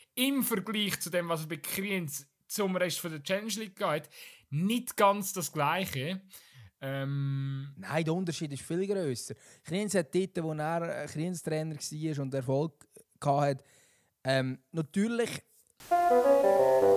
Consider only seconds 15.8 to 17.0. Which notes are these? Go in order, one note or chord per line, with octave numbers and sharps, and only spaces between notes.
F4
B3
C#4
G3
C3
G2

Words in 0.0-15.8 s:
im Vergleich zu dem, was er bei Kriens zum Rest von der Challenge League geht, nicht ganz das gleiche. Ähm, Nein, der Unterschied ist viel grösser. Kriens hat dort, wo er Kriens Trainer war und Erfolg hatte, ähm, natürlich